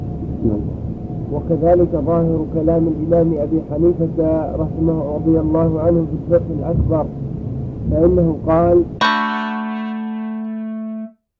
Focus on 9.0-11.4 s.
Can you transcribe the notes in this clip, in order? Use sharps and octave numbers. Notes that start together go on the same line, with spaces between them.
D3 A3 F#4 B5 G6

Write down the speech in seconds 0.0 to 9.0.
نعم. وكذلك ظاهر كلام الإمام أبي حنيفة رحمه رضي الله عنه في الفقه الأكبر فإنه قال